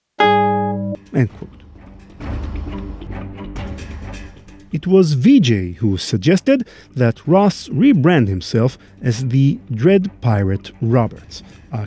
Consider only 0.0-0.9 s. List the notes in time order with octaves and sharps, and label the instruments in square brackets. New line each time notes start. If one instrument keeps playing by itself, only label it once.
[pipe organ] G#2 G3 [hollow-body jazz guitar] G#4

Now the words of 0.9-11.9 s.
End quote. It was VJ who suggested that Ross rebrand himself as the Dread Pirate Roberts, a